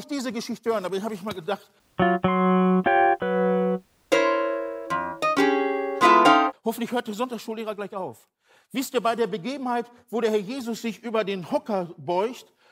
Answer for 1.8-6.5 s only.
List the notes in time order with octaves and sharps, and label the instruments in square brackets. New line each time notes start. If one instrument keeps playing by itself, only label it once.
[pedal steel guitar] F#3 F4
F#3 C6
F4 G4 C#5 G5
F#3 B4
[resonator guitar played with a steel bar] E4 A#4 C5 C#5
F2
D#5
C#4 G4 G#4
G#3 B3 E4 F4 A4 E5
C#4 D#4 A4 C5 F5 G5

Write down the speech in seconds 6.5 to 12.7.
hoffentlich hört der Sonntagsschullehrer gleich auf. Wisst ihr, bei der Begebenheit, wo der Herr Jesus sich über den Hocker beugt